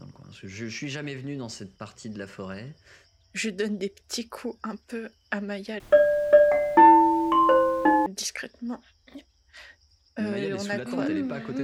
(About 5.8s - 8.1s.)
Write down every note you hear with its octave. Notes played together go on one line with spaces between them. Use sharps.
D5
D5
F#5
E4
C6
C5
D#4